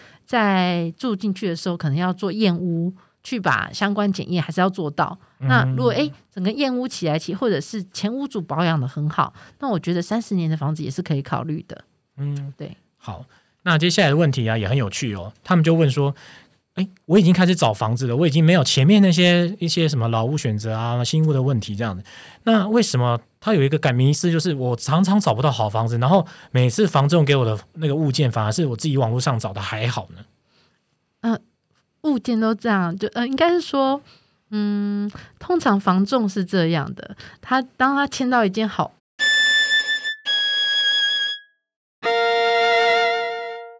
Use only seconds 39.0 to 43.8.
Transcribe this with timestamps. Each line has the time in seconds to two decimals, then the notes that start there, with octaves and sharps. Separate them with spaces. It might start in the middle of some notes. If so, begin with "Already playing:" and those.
39.20 A6
40.27 G#6
42.04 A#4 F5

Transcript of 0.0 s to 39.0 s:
在住进去的时候，可能要做验屋，去把相关检验还是要做到。嗯、那如果诶整个验屋起来起，或者是前屋主保养的很好，那我觉得三十年的房子也是可以考虑的。嗯，对。好，那接下来的问题啊也很有趣哦。他们就问说。哎，我已经开始找房子了，我已经没有前面那些一些什么老屋选择啊、新屋的问题这样子。那为什么他有一个改名思，就是我常常找不到好房子，然后每次房仲给我的那个物件，反而是我自己网络上找的还好呢？嗯、呃，物件都这样，就呃，应该是说，嗯，通常房仲是这样的，他当他签到一件好。